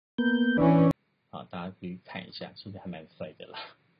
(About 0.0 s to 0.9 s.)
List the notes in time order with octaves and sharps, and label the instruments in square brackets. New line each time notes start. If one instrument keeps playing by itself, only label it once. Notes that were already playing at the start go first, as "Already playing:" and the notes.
[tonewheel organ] A#3 B3 G6
[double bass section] E3 C#4 [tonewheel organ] D4 B4 D5